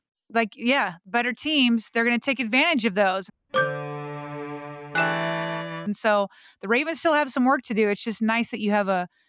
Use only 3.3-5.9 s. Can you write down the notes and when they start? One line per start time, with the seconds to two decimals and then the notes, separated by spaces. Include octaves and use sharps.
3.54 D3 C5 D6 G6
4.95 E3 A3 G4 G#4 D5 F#6 E7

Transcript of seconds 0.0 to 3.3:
like yeah, better teams, they're going to take advantage of those.